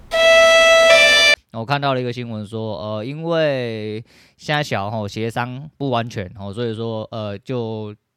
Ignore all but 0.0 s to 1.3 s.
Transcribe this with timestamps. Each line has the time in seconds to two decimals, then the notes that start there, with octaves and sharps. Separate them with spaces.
0.15 E5
0.90 D5